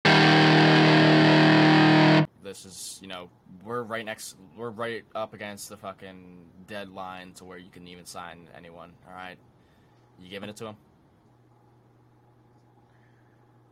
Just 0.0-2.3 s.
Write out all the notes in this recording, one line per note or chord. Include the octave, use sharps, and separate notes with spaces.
D#3 G3